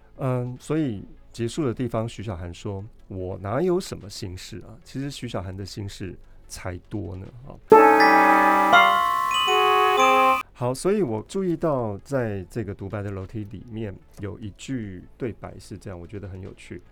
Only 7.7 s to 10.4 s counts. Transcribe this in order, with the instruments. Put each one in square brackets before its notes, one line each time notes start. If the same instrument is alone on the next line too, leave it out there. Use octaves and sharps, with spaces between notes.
[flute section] C#4 D#4 G#5 [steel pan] A4
[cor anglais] G3 [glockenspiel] A6 B6
[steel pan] F5 [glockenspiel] C6 C#6 E6
[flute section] D#6 [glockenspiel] D#7 F#7
[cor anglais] F#4 [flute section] G#4 [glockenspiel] D#7
[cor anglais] C4 [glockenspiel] D#6 D7 E7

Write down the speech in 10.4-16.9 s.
好，所以我注意到，在这个独白的楼梯里面有一句对白是这样，我觉得很有趣。